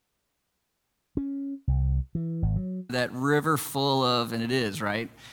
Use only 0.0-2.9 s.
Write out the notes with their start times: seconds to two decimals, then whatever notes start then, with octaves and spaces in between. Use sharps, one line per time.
1.17 C#4
1.68 C2
2.15 E3
2.42 G#1
2.56 F#3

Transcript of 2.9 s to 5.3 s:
that river full of, and it is, right?